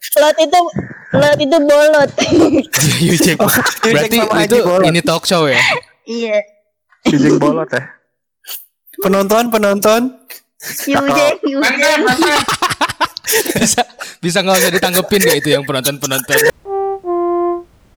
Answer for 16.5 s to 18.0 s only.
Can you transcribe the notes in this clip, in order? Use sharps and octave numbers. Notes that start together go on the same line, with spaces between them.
G4
F4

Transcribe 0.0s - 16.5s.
Lot itu lot itu bolot. Yujeng. Berarti sama itu ini talk show ya? iya. Yujeng bolot ya. Penonton, penonton. Yujeng yujeng. bisa bisa nggak usah ditanggepin gak itu yang penonton penonton